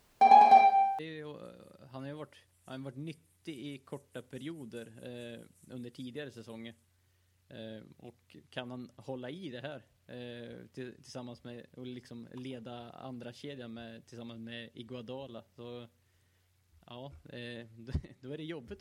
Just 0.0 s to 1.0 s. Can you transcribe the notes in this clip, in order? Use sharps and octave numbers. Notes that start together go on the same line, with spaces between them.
G5
G#5
G5
G5